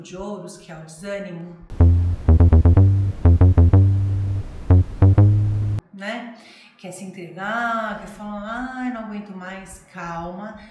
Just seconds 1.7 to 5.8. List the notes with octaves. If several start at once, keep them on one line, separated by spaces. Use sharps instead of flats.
F2
E2
F2
E2
F2
G2
F2
F#2
F2
G2
F#2
G2
G#2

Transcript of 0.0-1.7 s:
de ouros, que é o desânimo,